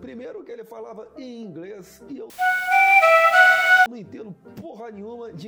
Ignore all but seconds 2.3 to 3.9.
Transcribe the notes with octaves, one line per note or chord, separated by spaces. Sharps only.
F#5
G5
E5
F#5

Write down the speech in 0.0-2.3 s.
Primeiro, que ele falava em inglês e eu